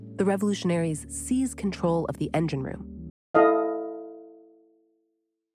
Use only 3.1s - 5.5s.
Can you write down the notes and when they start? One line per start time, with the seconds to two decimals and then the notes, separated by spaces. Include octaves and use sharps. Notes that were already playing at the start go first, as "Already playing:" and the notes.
3.35 E4 A4 D#5 F5